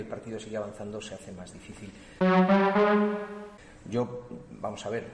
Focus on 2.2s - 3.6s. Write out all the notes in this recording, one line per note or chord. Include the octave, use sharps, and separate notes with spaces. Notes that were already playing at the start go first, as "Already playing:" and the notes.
F#3
G3
G#3